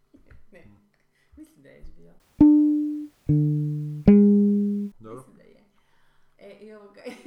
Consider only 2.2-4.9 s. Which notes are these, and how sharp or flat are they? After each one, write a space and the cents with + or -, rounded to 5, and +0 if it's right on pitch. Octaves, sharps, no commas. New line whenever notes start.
D4 +30
D3 +30
G#3 -30